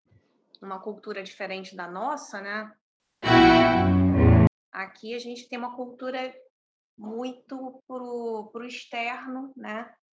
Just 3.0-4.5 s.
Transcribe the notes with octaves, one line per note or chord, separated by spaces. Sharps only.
A#1 B2 E4 F#4 G5
F#2
A1 E2 A2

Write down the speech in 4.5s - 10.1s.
Aqui a gente tem uma cultura muito pro, pro externo, né?